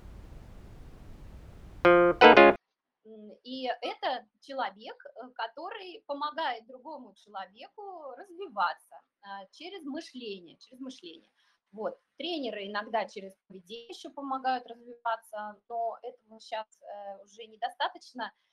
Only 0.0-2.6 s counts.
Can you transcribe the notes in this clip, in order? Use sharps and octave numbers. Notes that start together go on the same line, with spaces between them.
F3
A#3 D#4 A4 B4 F#5
G#3 C#4 F4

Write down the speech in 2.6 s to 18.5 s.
И это человек, э, который помогает другому человеку развиваться а, через мышление, через мышление. Вот. Тренеры иногда через поведение еще помогают развиваться, но этого сейчас э, уже недостаточно,